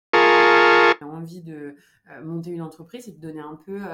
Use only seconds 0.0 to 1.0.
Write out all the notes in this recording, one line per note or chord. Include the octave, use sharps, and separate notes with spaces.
F4 G#4 A#4 A5 C#6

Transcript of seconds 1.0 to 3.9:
envie de monter une entreprise et de donner un peu